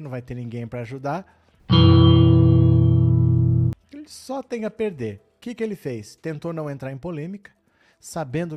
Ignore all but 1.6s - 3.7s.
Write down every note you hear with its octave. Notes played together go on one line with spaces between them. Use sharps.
B1 F#2 E3